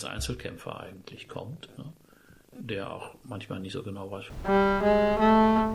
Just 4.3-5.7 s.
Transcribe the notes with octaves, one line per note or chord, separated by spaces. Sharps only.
G3
G#3
A3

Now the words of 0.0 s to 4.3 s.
Einzelkämpfer eigentlich kommt. Ne? Der auch manchmal nicht so genau weiß,